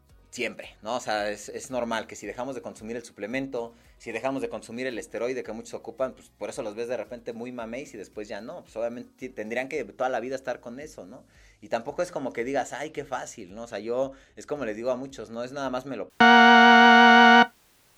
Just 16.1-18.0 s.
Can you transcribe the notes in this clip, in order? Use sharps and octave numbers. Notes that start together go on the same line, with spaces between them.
A#3 F#5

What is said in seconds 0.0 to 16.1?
siempre, ¿no? O sea, es, es, normal que si dejamos de consumir el suplemento, si dejamos de consumir el esteroide que muchos ocupan, pues por eso los ves de repente muy mameis y después ya no, pues obviamente tendrían que toda la vida estar con eso, ¿no? Y tampoco es como que digas, ay, qué fácil, ¿no? O sea, yo, es como les digo a muchos, no es nada más me lo